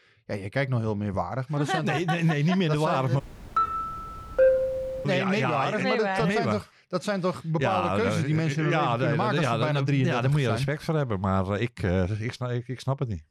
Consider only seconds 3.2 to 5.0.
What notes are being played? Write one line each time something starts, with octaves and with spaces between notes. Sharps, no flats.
E6
C5